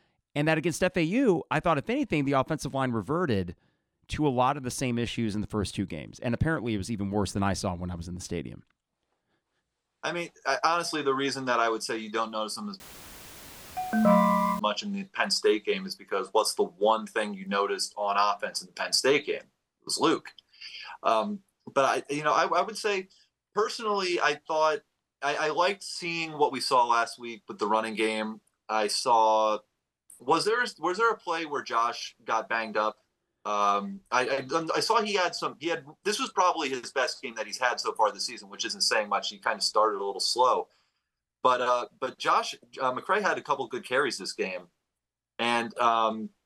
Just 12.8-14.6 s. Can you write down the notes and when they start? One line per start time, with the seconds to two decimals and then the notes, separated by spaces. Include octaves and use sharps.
13.77 F#5
13.93 A3
14.05 F#3 F5 B5 C6 D6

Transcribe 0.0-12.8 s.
And that against FAU, I thought, if anything, the offensive line reverted to a lot of the same issues in the first two games. And apparently, it was even worse than I saw when I was in the stadium. I mean, I, honestly, the reason that I would say you don't notice them as